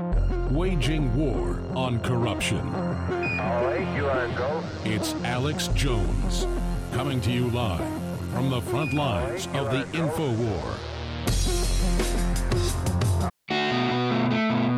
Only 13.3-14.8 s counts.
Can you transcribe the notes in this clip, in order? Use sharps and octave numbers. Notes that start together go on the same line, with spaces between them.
A3 F#4
B2
B2
A3
A3
B2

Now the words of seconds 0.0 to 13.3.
Waging war on corruption. All right, you are go. It's Alex Jones coming to you live from the front lines of the info war.